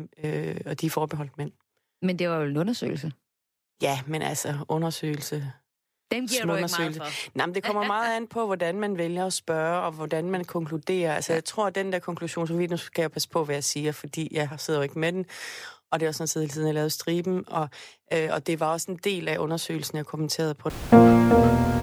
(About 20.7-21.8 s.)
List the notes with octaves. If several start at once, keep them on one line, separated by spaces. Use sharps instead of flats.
A#2 F3 A#3
E2 B2 A#3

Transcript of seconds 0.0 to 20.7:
øh, og de er forbeholdt mænd. Men det var jo en undersøgelse. Ja, men altså, undersøgelse... Den giver du ikke meget for. Nej, men det kommer meget an på, hvordan man vælger at spørge, og hvordan man konkluderer. Altså, jeg tror, at den der konklusion, som vi nu skal jeg passe på, hvad jeg siger, fordi jeg sidder jo ikke med den, og det var sådan tid, siden jeg lavede striben, og, øh, og det var også en del af undersøgelsen, jeg kommenterede på.